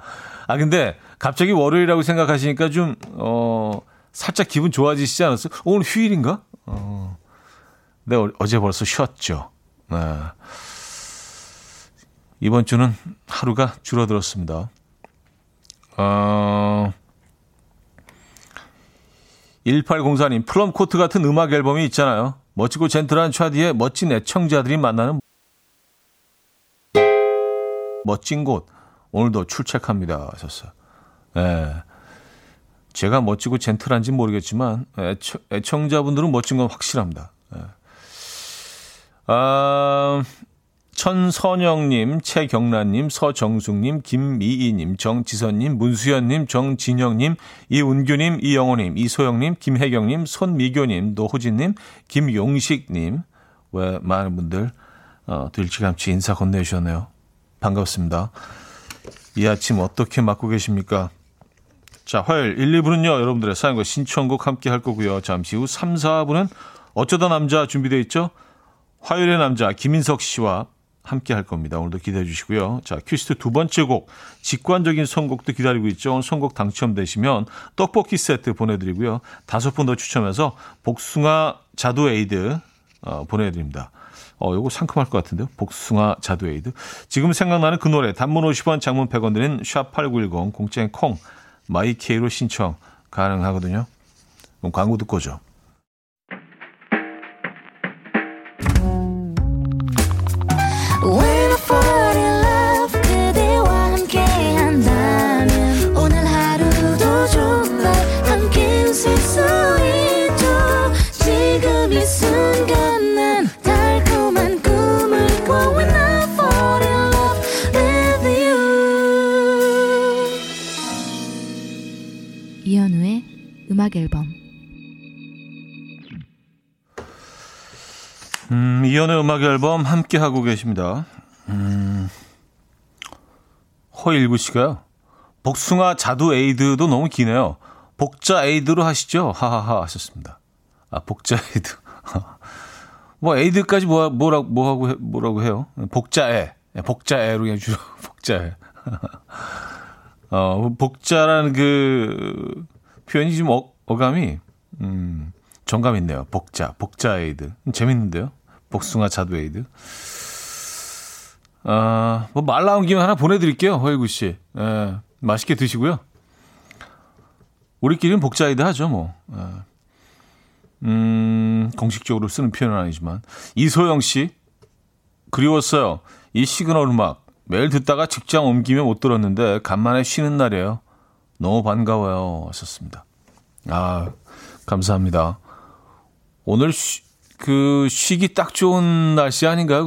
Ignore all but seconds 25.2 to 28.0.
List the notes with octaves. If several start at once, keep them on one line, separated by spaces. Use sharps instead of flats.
G#4 C5 E5 G5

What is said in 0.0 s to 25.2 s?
아, 근데 갑자기 월요일이라고 생각하시니까 좀, 어, 살짝 기분 좋아지시지 않았어요? 오늘 휴일인가? 어, 네, 어제 벌써 쉬었죠. 네. 이번 주는 하루가 줄어들었습니다. 어, 1804님, 플럼 코트 같은 음악 앨범이 있잖아요. 멋지고 젠틀한 차디에 멋진 애청자들이 만나는